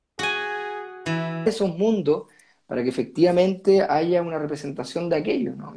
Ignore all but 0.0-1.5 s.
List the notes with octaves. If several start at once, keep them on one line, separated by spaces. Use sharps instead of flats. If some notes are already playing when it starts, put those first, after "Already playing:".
F#4 G#4 G#5
E3 E4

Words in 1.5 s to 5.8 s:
esos mundos para que efectivamente haya una representación de aquello, ¿no?